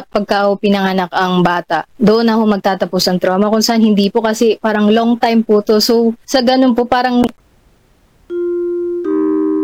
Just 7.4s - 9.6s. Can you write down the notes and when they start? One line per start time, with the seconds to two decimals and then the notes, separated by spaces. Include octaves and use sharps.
8.30 F4
9.04 D#4 G4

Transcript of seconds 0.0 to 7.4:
pagka pinanganak ang bata doon na ho magtatapos ang trauma kung saan hindi po kasi parang long time po to. So sa ganun po parang